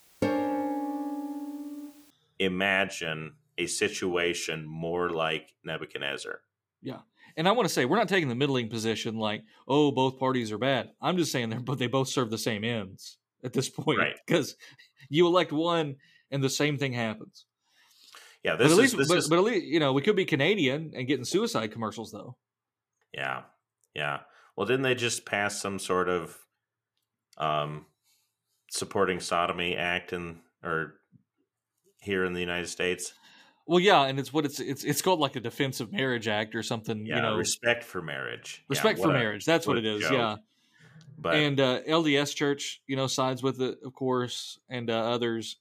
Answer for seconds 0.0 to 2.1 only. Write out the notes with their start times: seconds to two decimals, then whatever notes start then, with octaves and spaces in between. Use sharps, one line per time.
0.22 C#4 D4 A#4 C5 C#5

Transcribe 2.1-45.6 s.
imagine a situation more like Nebuchadnezzar. Yeah. And I want to say we're not taking the middling position like, oh, both parties are bad. I'm just saying they're but they both serve the same ends at this point. Right. Because you elect one and the same thing happens. Yeah, But this at is least this but, is but at least you know, we could be Canadian and getting suicide commercials though. Yeah. Yeah. Well, didn't they just pass some sort of um, supporting sodomy act in or here in the United States? Well, yeah, and it's what it's it's it's called like a Defense of Marriage Act or something, Yeah, you know. respect for marriage. Respect what for a- marriage. That's what, what it is. joke. Yeah. But and uh, LDS Church, you know, sides with it, of course, and uh, others,